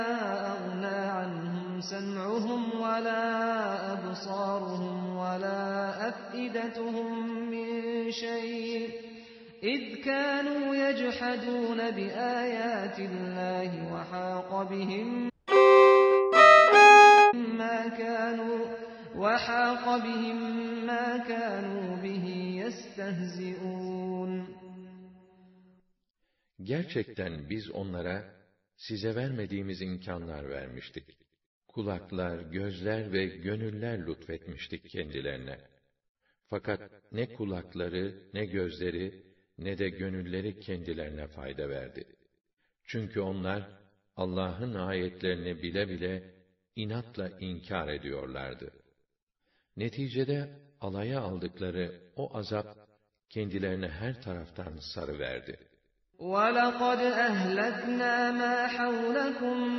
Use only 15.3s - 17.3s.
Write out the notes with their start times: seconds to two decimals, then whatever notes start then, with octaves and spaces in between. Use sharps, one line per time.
15.48 G4 C5
16.33 D#5 E5
16.69 G#4 G#5